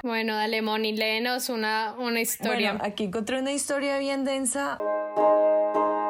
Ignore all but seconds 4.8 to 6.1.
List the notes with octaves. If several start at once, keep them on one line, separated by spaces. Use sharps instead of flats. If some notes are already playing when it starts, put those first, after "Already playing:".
Already playing: G#3 D#4 C5
G#3 D#4 C5
G#3 D#4 C5